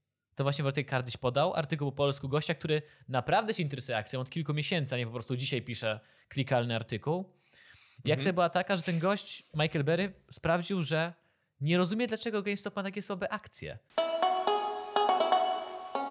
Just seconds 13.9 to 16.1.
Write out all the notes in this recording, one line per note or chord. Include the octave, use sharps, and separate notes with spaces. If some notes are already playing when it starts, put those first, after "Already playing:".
E4
F#4
G#4
G#4
F#4
E4
F#4
C#4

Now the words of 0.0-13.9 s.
To właśnie Wojtek Kardyś podał artykuł po polsku gościa, który naprawdę się interesuje akcją od kilku miesięcy, a nie po prostu dzisiaj pisze klikalny artykuł. I akcja była taka, że ten gość, Michael Berry, sprawdził, że nie rozumie, dlaczego GameStop ma takie słabe akcje.